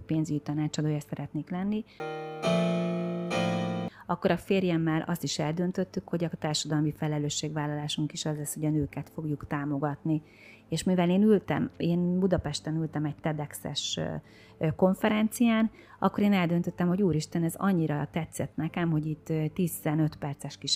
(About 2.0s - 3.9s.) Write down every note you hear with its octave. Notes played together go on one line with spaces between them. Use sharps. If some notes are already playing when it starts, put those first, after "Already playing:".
Already playing: D#3 A#3 F4 A#4 D5
A#2 F3 A3 D4
A2 F3 A#3 D4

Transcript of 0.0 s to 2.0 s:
pénzügyi tanácsadója szeretnék lenni,